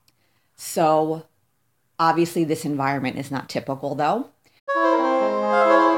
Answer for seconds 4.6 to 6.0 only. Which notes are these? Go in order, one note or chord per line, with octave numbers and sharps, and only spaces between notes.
C#5
E4
C5
A#4
C4 C5
G#3
G#4
F5
E5
E4 C#5
C5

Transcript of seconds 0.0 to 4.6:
So, obviously, this environment is not typical though.